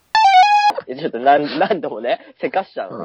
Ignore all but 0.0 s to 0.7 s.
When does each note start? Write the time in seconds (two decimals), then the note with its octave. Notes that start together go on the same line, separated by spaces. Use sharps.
0.15 A5
0.24 G5
0.34 F#5
0.43 G#5